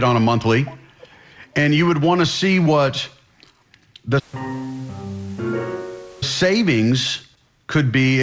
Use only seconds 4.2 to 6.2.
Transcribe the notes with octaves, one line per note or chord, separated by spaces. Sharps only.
C3 A#5
G2
B2 A3 F4
F#4 A#4 C#5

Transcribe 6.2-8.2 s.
savings could be